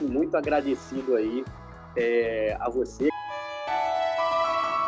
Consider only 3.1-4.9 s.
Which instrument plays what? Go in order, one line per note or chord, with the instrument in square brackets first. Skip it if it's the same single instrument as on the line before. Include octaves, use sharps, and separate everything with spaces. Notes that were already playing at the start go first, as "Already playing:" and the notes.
Already playing: [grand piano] G#5 B5
[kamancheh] D5
[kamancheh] E5 [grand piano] F#5 A5
[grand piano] B5 D6
B5 D6
C#6 E6
C#6 E6